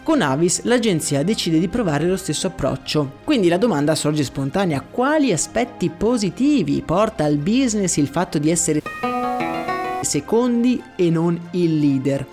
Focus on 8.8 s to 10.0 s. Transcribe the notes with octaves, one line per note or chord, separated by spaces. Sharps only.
D#5
B3
C#4
E3
F5
F#4
B4